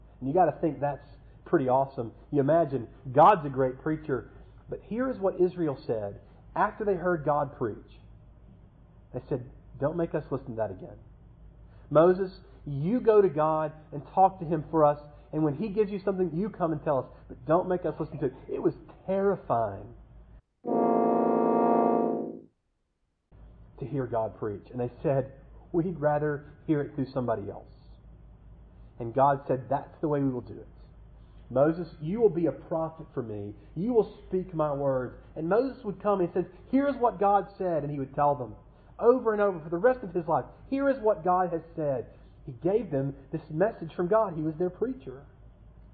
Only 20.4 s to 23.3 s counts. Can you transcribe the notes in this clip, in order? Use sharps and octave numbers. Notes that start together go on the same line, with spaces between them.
A1 F2 A#3